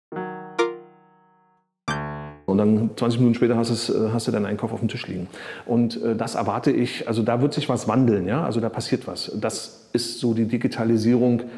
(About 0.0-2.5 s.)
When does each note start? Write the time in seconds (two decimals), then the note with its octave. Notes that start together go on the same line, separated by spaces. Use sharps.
0.12 D#3 F#3
0.59 F4 A#4 D6
1.88 D2 D6 G6